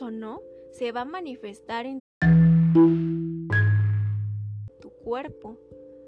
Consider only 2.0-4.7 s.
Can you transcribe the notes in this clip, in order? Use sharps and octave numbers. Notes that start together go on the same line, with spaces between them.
D2 E3 A6
E4
G#2 G#6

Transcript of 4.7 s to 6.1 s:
tu cuerpo.